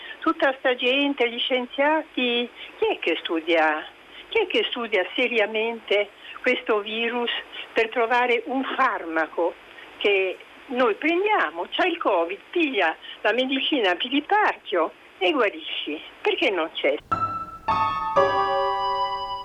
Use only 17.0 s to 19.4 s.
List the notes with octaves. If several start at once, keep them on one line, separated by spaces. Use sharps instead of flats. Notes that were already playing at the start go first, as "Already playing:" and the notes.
E6
A5 C#6 D#6
G4 C#5 B5 D6